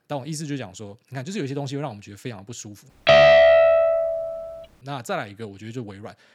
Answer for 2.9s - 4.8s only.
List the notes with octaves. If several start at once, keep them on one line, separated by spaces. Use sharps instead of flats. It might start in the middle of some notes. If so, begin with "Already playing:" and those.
D5 E5